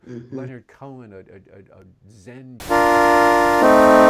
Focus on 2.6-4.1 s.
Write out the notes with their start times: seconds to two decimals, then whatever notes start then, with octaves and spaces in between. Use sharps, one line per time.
2.70 D4 F4 A#4
3.61 A3 C4 D#4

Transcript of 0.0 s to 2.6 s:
mm-hmm. Leonard Cohen, a, a, a, Zen